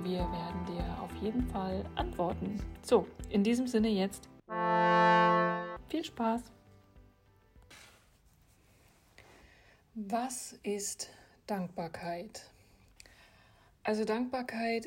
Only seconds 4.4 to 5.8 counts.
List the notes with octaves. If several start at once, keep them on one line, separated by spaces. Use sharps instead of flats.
F3 A3